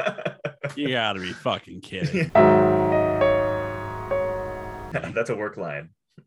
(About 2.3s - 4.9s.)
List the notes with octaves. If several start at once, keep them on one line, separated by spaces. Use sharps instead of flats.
G#2 D#3 F#3 E5
D#5
C#5
C#5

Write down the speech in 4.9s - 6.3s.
yeah, me. that's a work line.